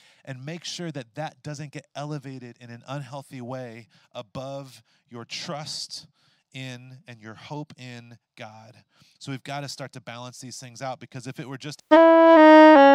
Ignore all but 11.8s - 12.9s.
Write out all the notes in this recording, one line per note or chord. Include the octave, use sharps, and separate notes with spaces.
D#4
E4
D#4
C#4